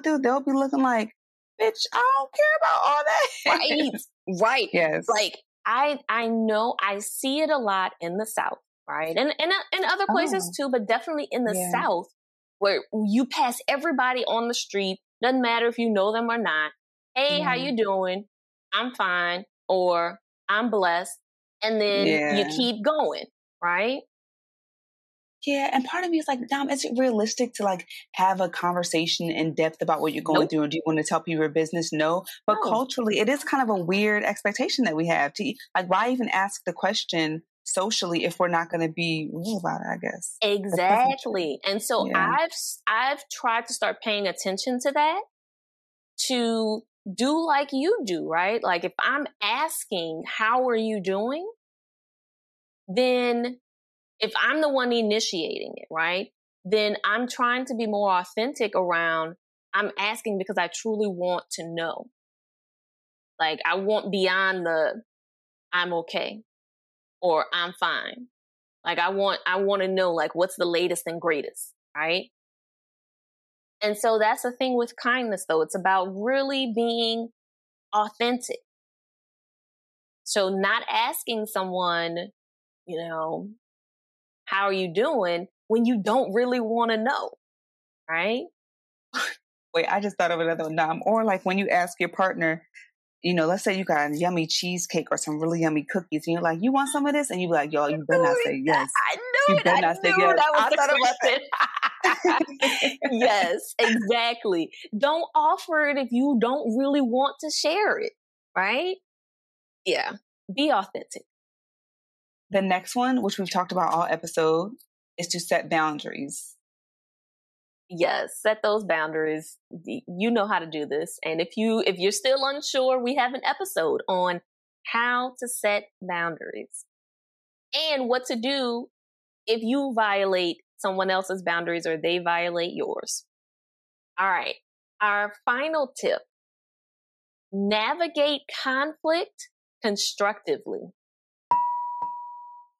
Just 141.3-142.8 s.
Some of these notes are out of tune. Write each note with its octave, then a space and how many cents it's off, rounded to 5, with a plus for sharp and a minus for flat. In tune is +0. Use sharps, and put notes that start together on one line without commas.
B5 -30
B5 -35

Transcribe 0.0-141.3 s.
through, they'll be looking like, bitch, I don't care about all that. Right. right. Yes. Like, I I know I see it a lot in the South, right, and and uh, in other places oh. too, but definitely in the yeah. South, where you pass everybody on the street, doesn't matter if you know them or not. Hey, how you doing? I'm fine, or I'm blessed, and then yeah. you keep going, right? Yeah, and part of me is like, Dom, is it realistic to like have a conversation in depth about what you're going nope. through? Or do you want to tell people your business? No. But no. culturally, it is kind of a weird expectation that we have to like, why even ask the question socially if we're not going to be real about it, I guess. Exactly. And so yeah. I've, I've tried to start paying attention to that to do like you do, right? Like if I'm asking, how are you doing? Then if I'm the one initiating it, right? then I'm trying to be more authentic around, I'm asking because I truly want to know. Like I want beyond the, I'm okay or I'm fine. Like I want, I want to know like what's the latest and greatest, right? And so that's the thing with kindness though. It's about really being authentic. So not asking someone, you know, how are you doing when you don't really want to know, right? Wait, I just thought of another one. Nom. Or like when you ask your partner, you know, let's say you got a yummy cheesecake or some really yummy cookies, and you're like, "You want some of this?" And you be like, "Yo, you better not say yes." I knew You it. I knew yes. that was I the about question. yes, exactly. Don't offer it if you don't really want to share it, right? Yeah. Be authentic. The next one, which we've talked about all episode, is to set boundaries. Yes, set those boundaries. You know how to do this. And if you if you're still unsure, we have an episode on how to set boundaries and what to do if you violate someone else's boundaries or they violate yours. All right. Our final tip. Navigate conflict constructively.